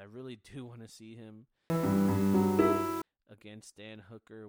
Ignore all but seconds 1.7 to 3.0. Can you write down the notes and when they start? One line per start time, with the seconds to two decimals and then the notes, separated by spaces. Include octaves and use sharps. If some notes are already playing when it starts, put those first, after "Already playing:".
Already playing: E3
1.83 G2
2.08 G2
2.34 F#3
2.59 E4